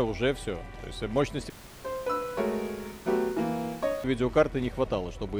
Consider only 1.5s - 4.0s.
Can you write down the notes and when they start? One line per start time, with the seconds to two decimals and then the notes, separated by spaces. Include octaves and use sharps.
1.85 C5
2.06 B4 E6
2.37 G#3 A3 F#4 A#4 C#5
3.06 F#3 A3 B3 F#4 G4
3.36 E3 A#3
3.82 C#5 D#5